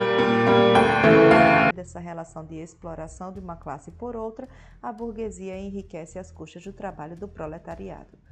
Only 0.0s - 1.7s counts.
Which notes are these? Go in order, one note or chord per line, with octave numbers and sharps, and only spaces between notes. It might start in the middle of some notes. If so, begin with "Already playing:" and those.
Already playing: A#2 G3 A#3 G5
A#2
G3 A#3
D2 G5
C#3 E3 A3
D2 F5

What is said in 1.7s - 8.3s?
dessa relação de exploração de uma classe por outra, a burguesia enriquece as custas do trabalho do proletariado.